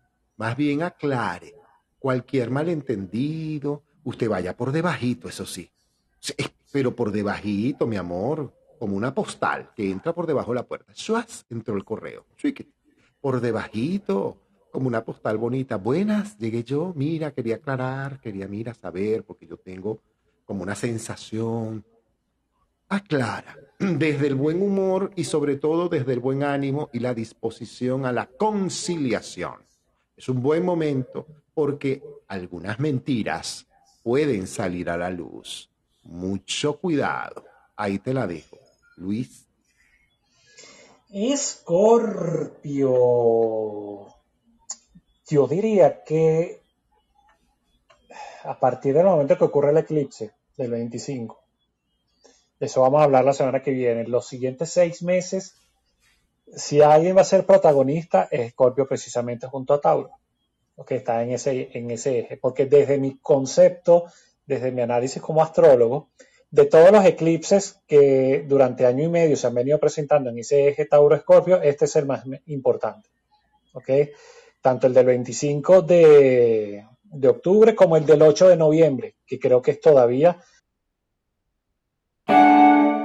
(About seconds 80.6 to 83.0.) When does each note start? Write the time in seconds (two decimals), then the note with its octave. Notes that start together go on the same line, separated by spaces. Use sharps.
82.29 A3 D4 G#4 F#5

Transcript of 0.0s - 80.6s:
Más bien aclare. Cualquier malentendido, usted vaya por debajito, eso sí pero por debajito, mi amor, como una postal que entra por debajo de la puerta. ¡Suas! Entró el correo. Por debajito, como una postal bonita. Buenas, llegué yo. Mira, quería aclarar, quería, mira, saber, porque yo tengo como una sensación. Aclara, desde el buen humor y sobre todo desde el buen ánimo y la disposición a la conciliación. Es un buen momento porque algunas mentiras pueden salir a la luz mucho cuidado. Ahí te la dejo. Luis. Escorpio. Yo diría que a partir del momento que ocurre el eclipse del 25, de eso vamos a hablar la semana que viene, los siguientes seis meses, si alguien va a ser protagonista, es Escorpio precisamente junto a Tauro, que está en ese, en ese eje, porque desde mi concepto desde mi análisis como astrólogo, de todos los eclipses que durante año y medio se han venido presentando en ese eje Tauro-Escorpio, este es el más importante. Tanto el del 25 de, octubre como el del 8 de noviembre, que creo que es todavía